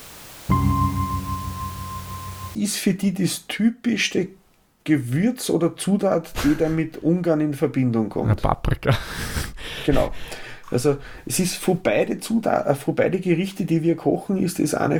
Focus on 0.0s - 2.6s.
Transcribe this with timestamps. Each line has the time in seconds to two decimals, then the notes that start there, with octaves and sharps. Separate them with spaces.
0.49 C2 F#2 C6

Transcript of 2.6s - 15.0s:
ist für die das typischste Gewürz oder Zutat, die da mit Ungarn in Verbindung Eine kommt? Paprika. Genau. Also es ist von beide, Zutat, äh, von beide Gerichte, die wir kochen, ist das eine